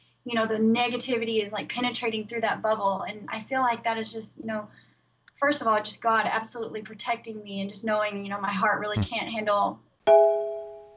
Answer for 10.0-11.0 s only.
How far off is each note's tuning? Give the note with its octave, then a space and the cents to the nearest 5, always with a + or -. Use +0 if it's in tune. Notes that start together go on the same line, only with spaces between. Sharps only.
G#4 -10 E5 +0 G#5 -10